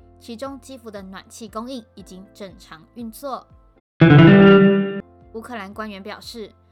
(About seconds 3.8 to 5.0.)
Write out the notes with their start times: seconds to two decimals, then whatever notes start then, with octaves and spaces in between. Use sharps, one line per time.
4.01 E3
4.10 D3
4.19 E3
4.27 G3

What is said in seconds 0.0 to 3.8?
其中基辅的暖气供应已经正常运作。